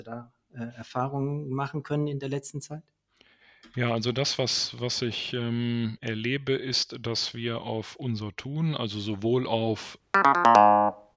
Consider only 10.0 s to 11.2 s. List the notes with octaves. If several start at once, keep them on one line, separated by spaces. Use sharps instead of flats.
G3
C#3
F3
A#2
G#2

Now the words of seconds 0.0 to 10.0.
du da äh, Erfahrungen machen können in der letzten Zeit? Ja, also das, was, was ich ähm, erlebe, ist, dass wir auf unser Tun, also sowohl auf